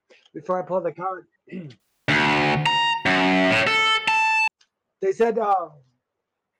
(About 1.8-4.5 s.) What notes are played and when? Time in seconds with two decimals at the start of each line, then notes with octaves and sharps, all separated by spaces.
2.09 D2
2.66 A#5
3.06 F#2
3.51 A2
3.67 A4
4.08 A5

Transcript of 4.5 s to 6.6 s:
they said uh,